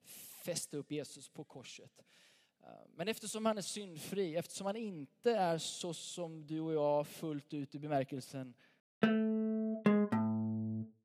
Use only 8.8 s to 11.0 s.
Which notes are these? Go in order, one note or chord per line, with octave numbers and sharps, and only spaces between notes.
A3
G#3
A2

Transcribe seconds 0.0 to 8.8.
fäste upp Jesus på korset. Eh, men eftersom han är syndfri, eftersom han inte är så som du och jag fullt ut i bemärkelsen